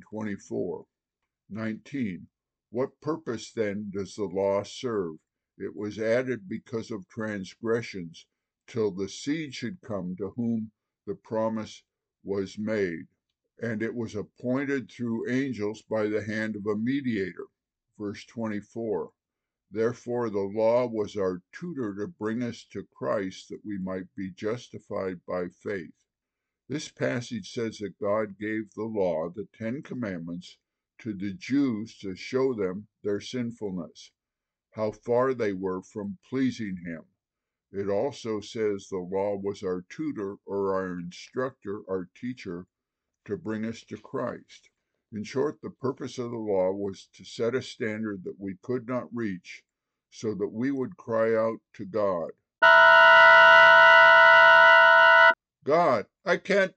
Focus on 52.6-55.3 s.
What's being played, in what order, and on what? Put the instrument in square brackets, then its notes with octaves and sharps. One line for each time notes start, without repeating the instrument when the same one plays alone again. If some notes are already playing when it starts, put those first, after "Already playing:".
[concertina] E5 A#5 B5 F6 F#6